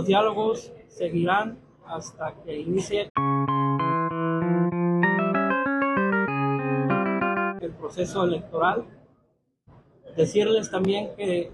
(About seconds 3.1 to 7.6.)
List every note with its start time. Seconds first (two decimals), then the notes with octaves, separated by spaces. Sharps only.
3.17 C#3 C#6
3.48 C#3 C6
3.79 E3 C6
4.11 E3
4.42 F3
4.72 F3
5.03 G3 A#5
5.19 E5
5.34 C#4 E5
5.50 C5
5.66 C#4
5.82 C#5
5.97 G3 C5
6.12 A#4
6.28 C#3 G#4
6.59 C4
6.90 G3 F4
7.06 E4
7.21 G3 F4
7.37 F4